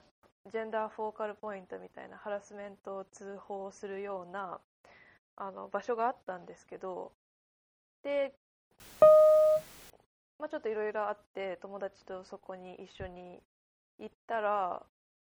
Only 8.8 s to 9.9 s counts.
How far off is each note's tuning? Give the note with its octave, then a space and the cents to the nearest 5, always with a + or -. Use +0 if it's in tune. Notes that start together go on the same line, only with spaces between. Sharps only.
D#5 -10